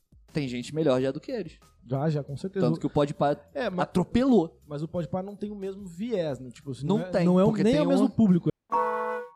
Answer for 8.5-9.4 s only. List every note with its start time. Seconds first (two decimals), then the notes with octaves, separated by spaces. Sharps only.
8.72 A3 B4 A#5 C#6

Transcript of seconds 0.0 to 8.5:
tem gente melhor já do que eles. Já, já, com certeza. Tanto que o Podpah É, mas, atropelou. mas o Podpah não tem o mesmo viés, né? Tipo, assim, Não é, tem, Não é porque nem tem é o mesmo um- público,